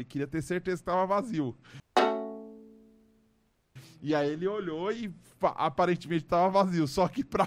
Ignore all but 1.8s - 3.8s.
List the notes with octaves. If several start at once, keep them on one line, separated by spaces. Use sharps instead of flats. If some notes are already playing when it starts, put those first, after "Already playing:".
A3 C#4 F#4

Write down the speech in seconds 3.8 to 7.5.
E aí ele olhou e aparentemente tava vazio. Só que pra